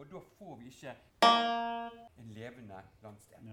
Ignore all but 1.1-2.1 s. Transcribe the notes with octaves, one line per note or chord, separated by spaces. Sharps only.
A#3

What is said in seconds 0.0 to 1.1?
Og da får vi ikke